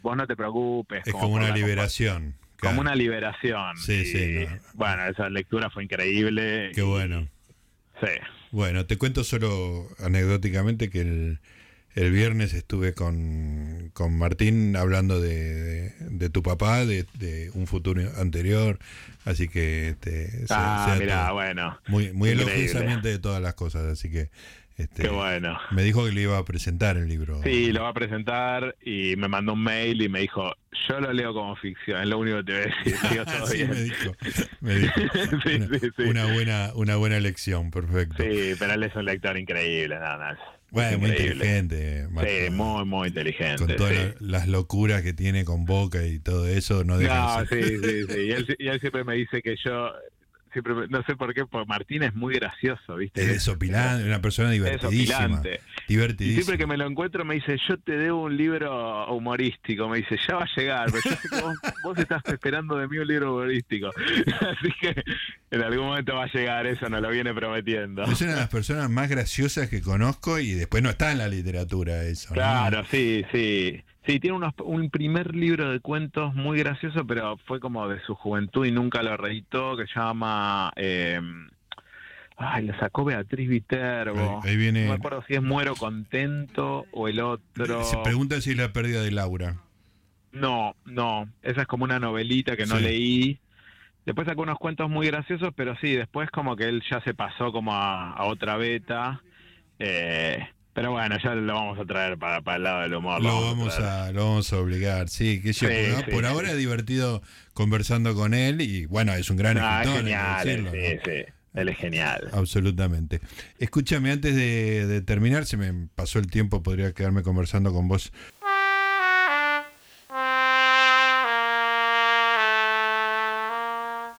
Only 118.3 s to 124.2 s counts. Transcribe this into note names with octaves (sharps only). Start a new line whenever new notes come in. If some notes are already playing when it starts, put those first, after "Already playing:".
G4
F#4
D4
C4
A#3
A3
A#3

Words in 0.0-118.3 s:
vos no te preocupes. Es como, una liberación. Como una liberación. Sí, sí. Bueno, esa lectura fue increíble. Qué bueno. Sí. Bueno, te cuento solo anecdóticamente que el el viernes estuve con, con Martín hablando de, de, tu papá, de, de, un futuro anterior, así que este, ah, mira, bueno, muy, muy elogiosamente de todas las cosas, así que este, Qué bueno. Me dijo que le iba a presentar el libro. Sí, lo va a presentar y me mandó un mail y me dijo, yo lo leo como ficción, es lo único que te voy a decir. Me dijo, me dijo. una, buena, una buena elección, perfecto. Sí, pero él es un lector increíble, nada más. Bueno, muy inteligente. sí, muy, muy inteligente. Con todas las locuras que tiene con Boca y todo eso, no deja No, sí, sí, sí. Y él, y él siempre me dice que yo no sé por qué, porque Martín es muy gracioso, ¿viste? Es desopilante, una persona divertidísima. divertidísima. Y siempre que me lo encuentro me dice, yo te debo un libro humorístico. Me dice, ya va a llegar, pero yo sé que vos, estás esperando de mí un libro humorístico. Así que en algún momento va a llegar, eso nos lo viene prometiendo. Es una de las personas más graciosas que conozco y después no está en la literatura eso. Claro, sí, sí. Sí, tiene unos, un primer libro de cuentos muy gracioso, pero fue como de su juventud y nunca lo reeditó, que se llama... Eh, ay, lo sacó Beatriz Viterbo. Ahí, viene... No me acuerdo si es Muero Contento o el otro. Se pregunta si es la pérdida de Laura. No, no. Esa es como una novelita que no leí. Después sacó unos cuentos muy graciosos, pero sí, después como que él ya se pasó como a, a otra beta. Eh, pero bueno, ya lo vamos a traer para, para el lado del humor. Lo, vamos, a, lo vamos a obligar, sí. Que yo, por, ahora he divertido conversando con él y bueno, es un gran ah, escritor. Genial, sí, sí. Él es genial. Absolutamente. Escúchame, antes de, terminar, se me pasó el tiempo, podría quedarme conversando con vos